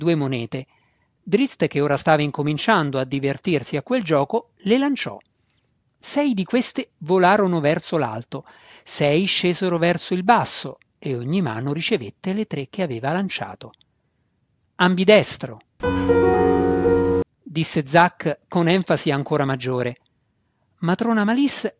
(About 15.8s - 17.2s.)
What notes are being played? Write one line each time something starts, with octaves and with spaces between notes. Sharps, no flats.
F#2 B4
F3 A#4
F#4
F#2 G#4
F3
F#2 A#4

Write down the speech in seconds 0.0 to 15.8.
due monete. Drist, che ora stava incominciando a divertirsi a quel gioco, le lanciò. Sei di queste volarono verso l'alto, sei scesero verso il basso e ogni mano ricevette le tre che aveva lanciato. Ambidestro,